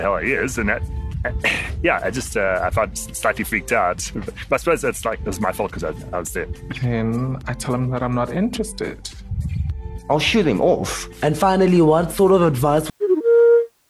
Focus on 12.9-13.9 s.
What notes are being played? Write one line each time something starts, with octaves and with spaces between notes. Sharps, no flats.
G#4
F#4
D#4
A#4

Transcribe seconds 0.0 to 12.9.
hell he is, and that, yeah, I just uh, I felt slightly freaked out. But I suppose that's like that's my fault because I, I was there. Then I tell him that I'm not interested. I'll shoot him off. And finally, what sort of advice